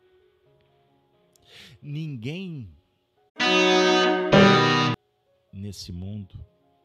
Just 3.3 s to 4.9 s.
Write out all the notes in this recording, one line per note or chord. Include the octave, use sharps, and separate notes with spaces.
F#3 B3 D#4
B2 D#3 G3